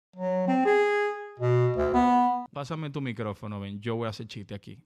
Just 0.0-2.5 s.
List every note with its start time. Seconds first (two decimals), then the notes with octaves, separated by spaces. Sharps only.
0.16 F#3
0.48 C4
0.65 G#4
1.40 B2
1.77 D2
1.94 B3